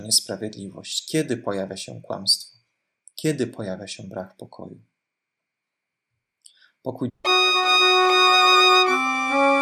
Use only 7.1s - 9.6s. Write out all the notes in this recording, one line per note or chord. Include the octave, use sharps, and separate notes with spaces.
F#4 D#6
F#4
D#6
F#4
D#6
C4 D6
C#4